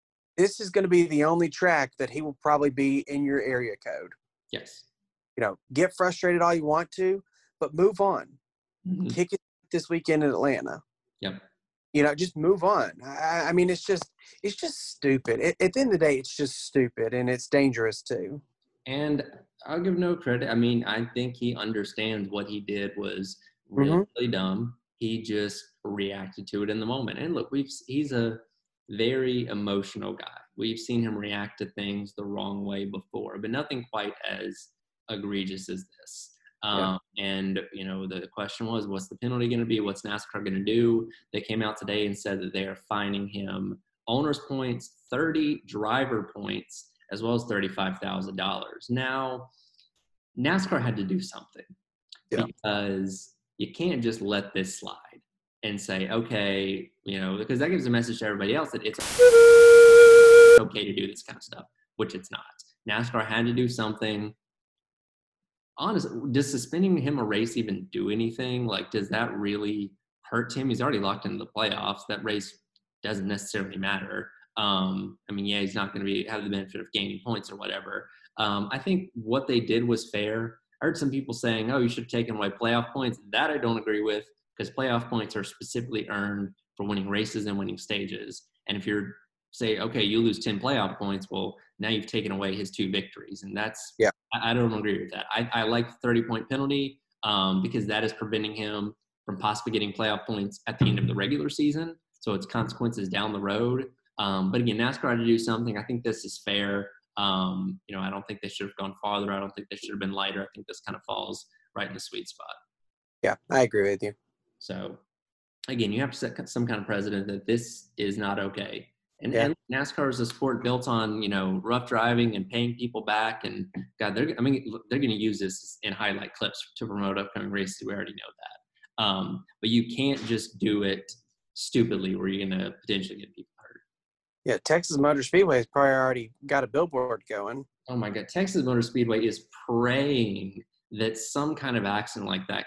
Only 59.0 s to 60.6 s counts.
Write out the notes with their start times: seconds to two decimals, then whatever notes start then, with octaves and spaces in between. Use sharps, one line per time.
59.19 B4
59.31 A#4